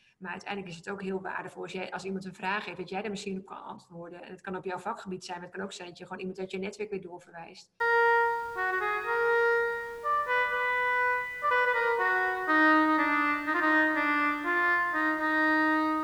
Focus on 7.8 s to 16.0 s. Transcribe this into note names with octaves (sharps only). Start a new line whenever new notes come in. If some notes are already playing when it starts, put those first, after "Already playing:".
Already playing: A#4
F#4
F#4
G#4
A#4
D5
B4
B4
D5
B4
B4
A#4
F#4
D#4
D#4
D4
D#4
F4
D#4
D4
F4
D#4
D#4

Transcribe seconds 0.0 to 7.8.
Maar uiteindelijk is het ook heel waardevol als, jij, als iemand een vraag heeft, dat jij daar misschien op kan antwoorden. En het kan op jouw vakgebied zijn, maar het kan ook zijn dat je gewoon iemand uit je netwerk weer doorverwijst.